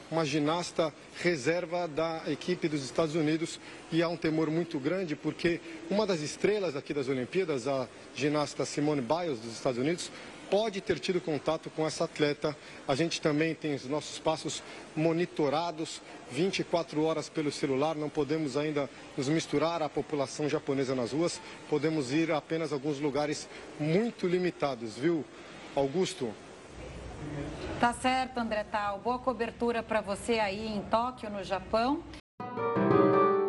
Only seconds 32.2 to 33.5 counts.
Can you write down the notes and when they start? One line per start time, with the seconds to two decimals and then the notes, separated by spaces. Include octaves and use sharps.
32.40 B3
32.57 A#4 D5
32.76 C3 E3 G3
32.91 F#3 G#3 D#4 G4
33.13 F#4 G4 A4 D5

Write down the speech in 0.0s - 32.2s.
uma ginasta reserva da equipe dos Estados Unidos. E há um temor muito grande porque uma das estrelas aqui das Olimpíadas, a ginasta Simone Biles dos Estados Unidos, pode ter tido contato com essa atleta. A gente também tem os nossos passos monitorados 24 horas pelo celular. Não podemos ainda nos misturar à população japonesa nas ruas. Podemos ir a apenas alguns lugares muito limitados, viu, Augusto? Tá certo, André Tal. Boa cobertura para você aí em Tóquio, no Japão.